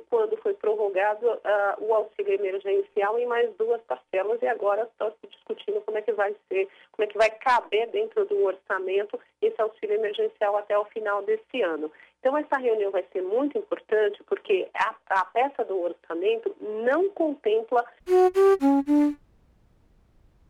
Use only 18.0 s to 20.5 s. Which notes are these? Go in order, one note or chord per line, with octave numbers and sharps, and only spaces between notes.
F#4
G4
C#4
D4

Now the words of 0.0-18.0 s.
quando foi prorrogado uh, o auxílio emergencial em mais duas parcelas e agora está se discutindo como é que vai ser, como é que vai caber dentro do orçamento esse auxílio emergencial até o final desse ano. Então, essa reunião vai ser muito importante porque a, a peça do orçamento não contempla